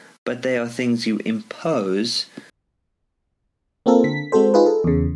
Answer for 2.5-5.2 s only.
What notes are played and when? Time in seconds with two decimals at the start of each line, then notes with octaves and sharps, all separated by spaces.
3.86 A#3 C4 F4 A4 A#4
4.04 D3 B6
4.32 G#3 C4 F#4 A4 C5
4.54 D#4 F4 G#4 B4
4.66 A4
4.84 E2 C#3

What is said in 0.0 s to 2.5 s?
but they are things you impose